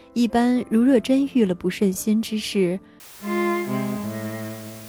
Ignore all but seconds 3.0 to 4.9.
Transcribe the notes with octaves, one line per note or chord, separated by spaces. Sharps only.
G#3 F4
C3 G#3
A2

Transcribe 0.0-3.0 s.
一般如若真遇了不顺心之事，